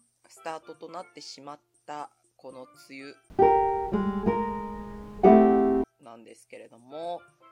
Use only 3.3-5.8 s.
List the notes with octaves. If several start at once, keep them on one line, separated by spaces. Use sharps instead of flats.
G4 A#4
G3 G#3
G#3 A#4
A3 C4 E4 G4 G#4 F#5